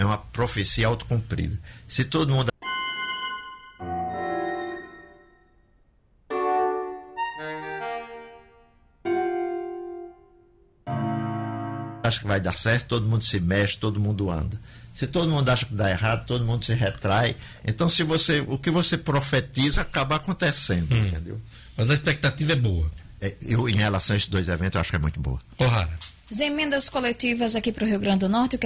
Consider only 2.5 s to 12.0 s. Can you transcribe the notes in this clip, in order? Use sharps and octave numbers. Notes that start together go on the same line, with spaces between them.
C6 F#6
F2 A#2 F#4
G3 E4 F4 A#6
D4 F#4 A4
A#5
D#3
G4
A#3
F4 G4 F5 F#5
C#2 A2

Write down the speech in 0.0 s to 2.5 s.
uma profecia autocumprida. Se todo mundo